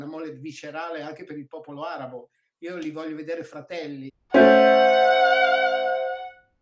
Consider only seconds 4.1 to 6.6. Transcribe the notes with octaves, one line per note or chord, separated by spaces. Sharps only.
A3 C#4 C5 E5 F#5 G6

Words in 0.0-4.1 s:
amore viscerale anche per il popolo arabo. Io li voglio vedere fratelli,